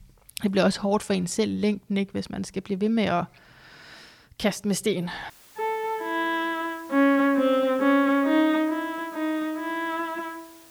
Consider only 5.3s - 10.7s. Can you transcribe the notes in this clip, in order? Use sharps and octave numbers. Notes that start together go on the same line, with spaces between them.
A4
E4
C#4
C4
C#4
D#4
E4
D#4
E4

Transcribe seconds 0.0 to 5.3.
det bliver også hårdt for en selv længden, ikke, hvis man skal blive ved med at kaste med sten.